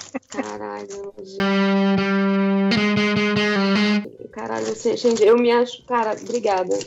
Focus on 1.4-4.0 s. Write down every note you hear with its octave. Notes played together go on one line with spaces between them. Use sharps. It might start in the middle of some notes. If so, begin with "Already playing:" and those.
Already playing: G3
G3
A#3
G#3
G#3
G#3
G#3
G3
G#3